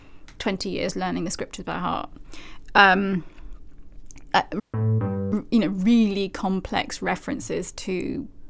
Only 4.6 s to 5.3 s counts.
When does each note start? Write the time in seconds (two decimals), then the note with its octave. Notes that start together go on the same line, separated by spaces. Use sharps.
4.74 A2
5.01 G2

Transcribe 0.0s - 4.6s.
twenty years learning the scriptures by heart. Um, uh,